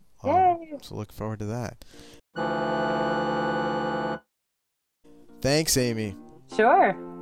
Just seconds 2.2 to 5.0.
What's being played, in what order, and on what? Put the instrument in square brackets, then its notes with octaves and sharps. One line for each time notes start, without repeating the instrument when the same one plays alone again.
[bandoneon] D2 E3 F3 F#6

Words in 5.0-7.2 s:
Thanks, Amy. Sure.